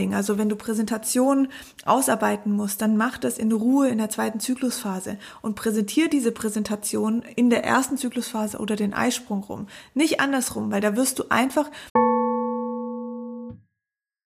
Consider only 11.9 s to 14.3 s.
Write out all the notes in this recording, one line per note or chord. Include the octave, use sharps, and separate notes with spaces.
A#3 B4 A5 C#6